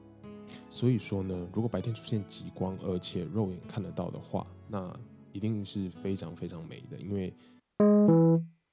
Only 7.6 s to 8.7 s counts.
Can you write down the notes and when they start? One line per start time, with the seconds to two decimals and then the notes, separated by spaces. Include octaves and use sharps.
7.80 G#3
8.08 E3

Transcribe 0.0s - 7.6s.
所以说呢，如果白天出现极光，而且肉眼看得到的话，那一定是非常非常美的，因为